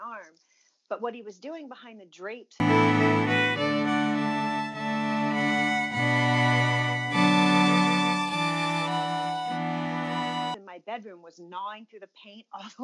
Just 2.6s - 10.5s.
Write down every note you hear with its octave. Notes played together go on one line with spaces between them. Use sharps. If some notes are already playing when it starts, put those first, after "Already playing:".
Already playing: A2 E3 B3 D4
E4 A4
E4 A4
F#4 B4
D3 A3 D4 A4 D5
D5 F#5
E5 A5
D3 A3 D4 E5 A5
F#5 B5
B2 B3 D4 F#5 B5
D3 F#3 B3 D4 A5 D6
E3 D4 A5 D6
F#5 B5
E3 B3 D4
F#5 B5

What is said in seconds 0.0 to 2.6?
arm. But what he was doing behind the drapes